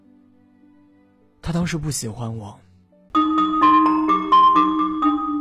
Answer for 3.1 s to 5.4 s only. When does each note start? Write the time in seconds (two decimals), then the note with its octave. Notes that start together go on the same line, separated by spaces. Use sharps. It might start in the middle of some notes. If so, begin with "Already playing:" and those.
3.15 D#4 D#6
3.38 D#6
3.62 D#4 C6
3.86 A#5
4.08 G4 D6
4.32 C6
4.55 D#4 D6
4.79 D6
5.02 D4 D#6